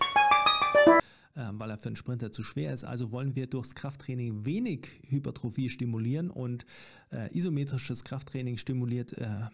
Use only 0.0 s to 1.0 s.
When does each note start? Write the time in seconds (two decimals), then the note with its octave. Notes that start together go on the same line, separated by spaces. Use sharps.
0.01 C#6
0.16 G#5
0.31 D6
0.46 D#6
0.62 D6
0.75 D5
0.87 E4